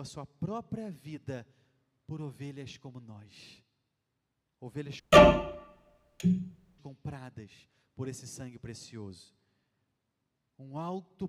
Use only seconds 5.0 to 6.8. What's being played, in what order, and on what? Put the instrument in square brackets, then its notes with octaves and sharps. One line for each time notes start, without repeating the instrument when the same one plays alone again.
[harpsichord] D4 F4 D5 D#5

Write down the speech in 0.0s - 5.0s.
a Sua própria vida por ovelhas como nós, ovelhas